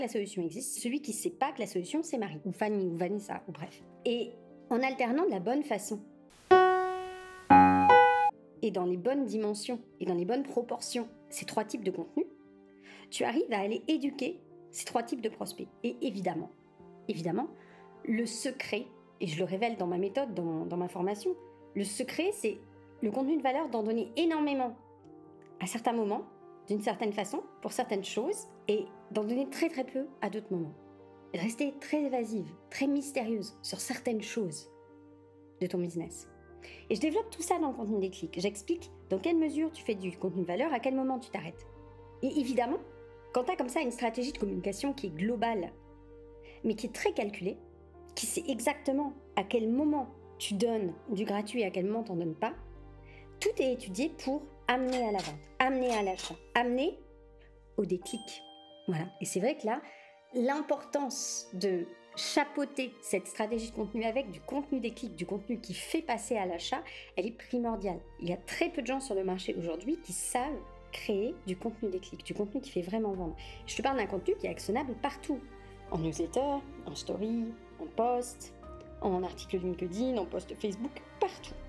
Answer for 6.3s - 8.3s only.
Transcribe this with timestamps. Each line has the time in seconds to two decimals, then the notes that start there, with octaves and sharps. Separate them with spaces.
6.51 F#4
7.50 F#2 G#5
7.89 B4